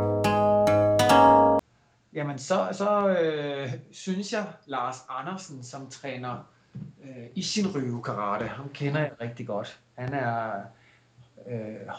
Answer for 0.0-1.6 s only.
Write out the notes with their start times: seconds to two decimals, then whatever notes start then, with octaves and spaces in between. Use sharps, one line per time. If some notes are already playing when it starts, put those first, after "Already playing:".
Already playing: G#2 B3
0.24 G#3
0.67 G#2
0.99 B3
1.09 G#3 A#3 C#4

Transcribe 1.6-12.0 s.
Jamen, så, så øh, synes jeg, Lars Andersen, som træner øh, i sin Karate, ham kender jeg rigtig godt. Han er øh,